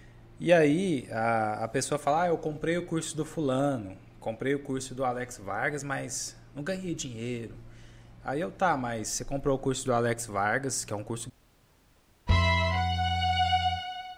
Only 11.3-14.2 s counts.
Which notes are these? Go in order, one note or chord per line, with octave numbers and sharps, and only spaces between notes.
F2 E5 B5 C6
F#5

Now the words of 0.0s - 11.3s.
E aí a, a pessoa fala: ah, eu comprei o curso do fulano, comprei o curso do Alex Vargas, mas não ganhei dinheiro. Aí eu, tá, mas você comprou o curso do Alex Vargas, que é um curso